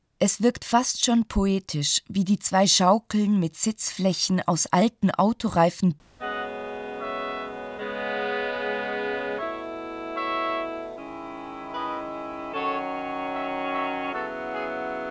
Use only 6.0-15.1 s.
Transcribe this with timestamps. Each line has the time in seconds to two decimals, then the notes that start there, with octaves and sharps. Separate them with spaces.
6.20 F#2 C#3 G#3 B3 D#5 F#5
7.00 C#5 E5
7.79 C#3 G#3 B3
9.37 B2 A3 E4 C#5 E5
10.16 C#5 E5
10.96 D#3 G#3 C#4 E4
11.75 B4 D#5
12.53 D#3 F#3 C#4 A4 C#5
13.33 C#5 E5
13.72 C#5 E5
14.12 C#3 F#3 B3 E4 F#4 A4
14.52 G#4